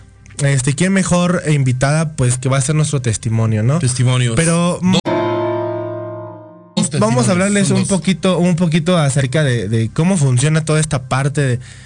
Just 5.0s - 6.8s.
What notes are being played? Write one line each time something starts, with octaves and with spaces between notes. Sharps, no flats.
A2 F3 D#4 E4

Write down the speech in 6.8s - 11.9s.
vamos a hablarles un dos. poquito, un poquito acerca de, de cómo funciona toda esta parte de,